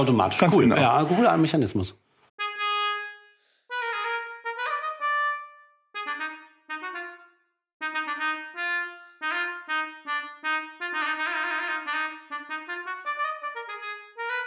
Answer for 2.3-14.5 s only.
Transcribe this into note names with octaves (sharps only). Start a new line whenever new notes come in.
G#4
G#4
B4
A#4
G#4
A#4
A#4
B4
D#5
D5
D#5
D5
G#4
D4
D#4
D#4
F#4
F4
D#4
D#4
D4
D#4
F4
D#4
F4
D#4
D4
D#4
F4
D#4
D4
D#4
D#4
F4
D#4
F4
D#4
F4
D#4
D4
D#4
D4
D#4
F4
F#4
D5
D5
D#5
D5
A#4
G#4
G#4
A#4
B4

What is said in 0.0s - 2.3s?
automatisch. Ganz cool. genau. Ja, cooler Mechanismus.